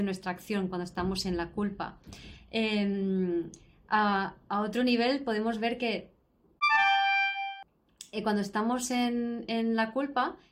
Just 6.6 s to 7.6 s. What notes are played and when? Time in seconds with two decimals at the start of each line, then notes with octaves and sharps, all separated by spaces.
6.63 D6
6.70 A5
6.77 G5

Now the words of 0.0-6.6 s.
de nuestra acción cuando estamos en la culpa. Em, a, otro nivel podemos ver que